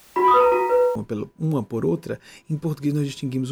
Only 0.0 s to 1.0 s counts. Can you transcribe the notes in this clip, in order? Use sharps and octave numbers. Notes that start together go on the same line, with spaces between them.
F#4 B5
D#6
B4
A#5
F#4 A#5
B4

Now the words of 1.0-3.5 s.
uma, uma por outra, em português nós distinguimos